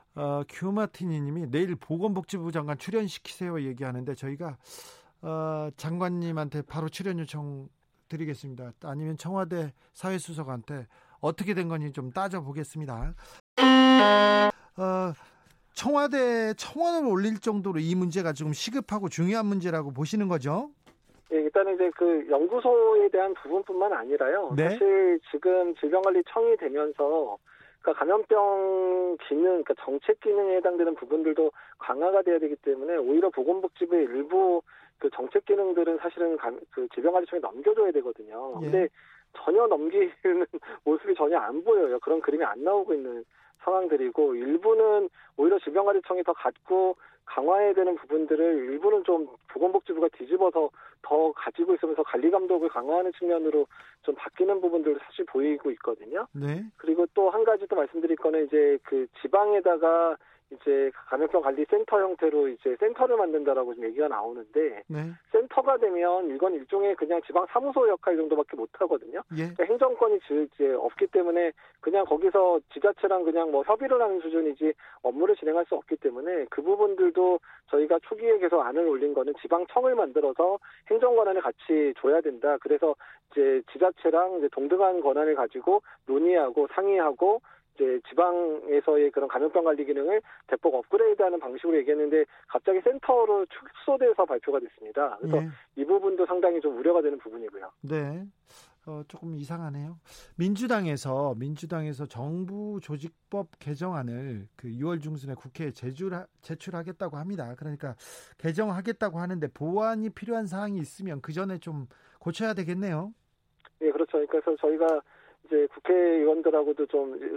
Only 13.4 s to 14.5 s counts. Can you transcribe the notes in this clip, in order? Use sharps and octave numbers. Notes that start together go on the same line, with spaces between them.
C4
G#3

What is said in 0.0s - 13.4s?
어, 큐마티니님이 내일 보건복지부 장관 출연시키세요 얘기하는데 저희가 어, 장관님한테 바로 출연 요청 드리겠습니다. 아니면 청와대 사회수석한테 어떻게 된 건지 좀 따져보겠습니다.